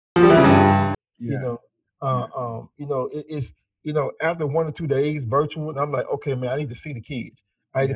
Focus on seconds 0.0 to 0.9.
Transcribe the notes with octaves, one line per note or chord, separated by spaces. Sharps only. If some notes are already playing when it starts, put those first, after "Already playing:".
F3
G3
E3
C#3
G2